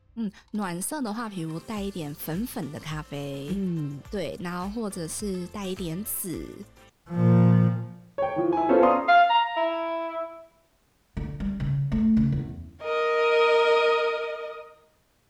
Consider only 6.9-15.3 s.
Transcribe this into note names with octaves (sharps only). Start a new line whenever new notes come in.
A#2 F3
C#5 G5
E3 F3
E4 G#5
B3 C#4 F4 A4 C5
D5 F5 A#5 C6 D#6
F5
A#5
E4
D3
G3
C#3
A3
C#3
E2
A#4 D#5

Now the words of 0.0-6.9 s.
嗯，暖色的话，比如带一点粉粉的咖啡，嗯，对，然后或者是带一点紫